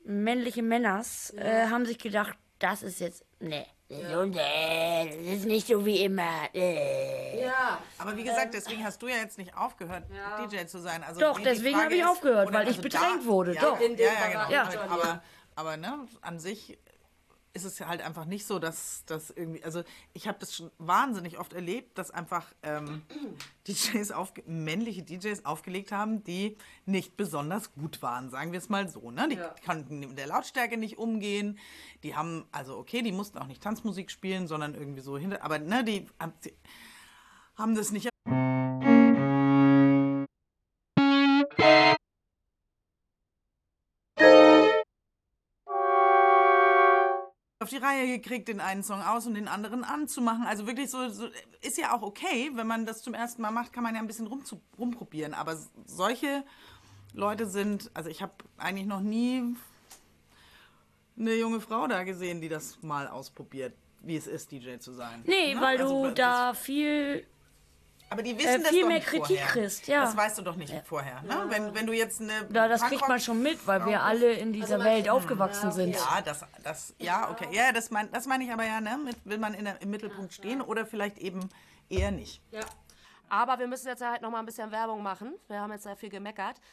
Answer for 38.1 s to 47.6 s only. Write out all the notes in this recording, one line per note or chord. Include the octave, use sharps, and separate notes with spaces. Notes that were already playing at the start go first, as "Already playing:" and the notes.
C3
A#3 C#4
C#3 C#4
C#4
D#4 A4 E5 F#5 C7
D#2 D#4 A4 C5 D#5 G#6 A#6
F#4 G4 C#5 F5 G5 C#6